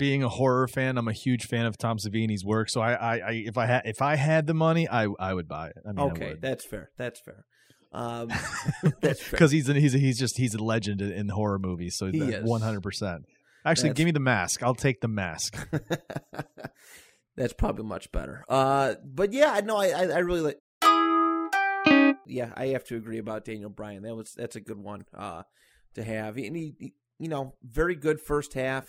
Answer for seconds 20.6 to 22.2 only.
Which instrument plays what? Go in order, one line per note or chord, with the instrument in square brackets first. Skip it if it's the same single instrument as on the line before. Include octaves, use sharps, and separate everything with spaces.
[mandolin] E4 G#4 D#6
G4
[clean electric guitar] C#4 D#4